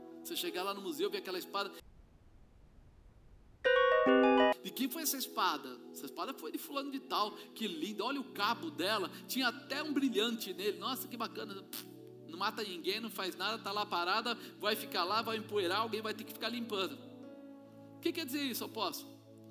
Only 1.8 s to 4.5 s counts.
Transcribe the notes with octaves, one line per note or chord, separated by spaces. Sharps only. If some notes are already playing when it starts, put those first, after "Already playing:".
B4 C5 A#6
C#6
D#5
C4 G4 B4
G#5
D#5 B5